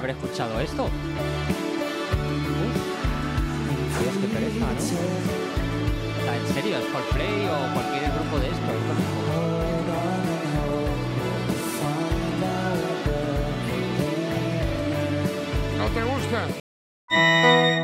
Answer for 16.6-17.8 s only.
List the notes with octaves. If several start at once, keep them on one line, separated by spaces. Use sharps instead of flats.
E3 B5 A#6
B3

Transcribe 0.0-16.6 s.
habré escuchado esto? Uf. Dios, qué pereza, ¿no? Sea, en serio, es Coldplay o cualquier grupo de esto. ¿No te gusta?